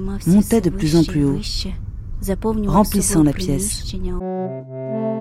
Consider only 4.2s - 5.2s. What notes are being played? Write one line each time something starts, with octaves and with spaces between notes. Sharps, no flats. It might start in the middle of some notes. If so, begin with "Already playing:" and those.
Already playing: F#3
C3
C3
A3